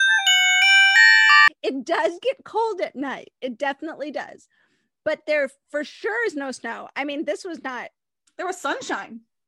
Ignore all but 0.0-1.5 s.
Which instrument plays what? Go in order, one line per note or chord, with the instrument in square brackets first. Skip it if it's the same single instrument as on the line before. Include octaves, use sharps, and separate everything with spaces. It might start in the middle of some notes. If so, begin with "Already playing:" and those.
Already playing: [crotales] G6
[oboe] A5
G5
[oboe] F#5 [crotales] F#7
[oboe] G5 [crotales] D7
[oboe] A5 [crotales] A#6
[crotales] D6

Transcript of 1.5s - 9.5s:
It does get cold at night. It definitely does. But there for sure is no snow. I mean, this was not There was sunshine,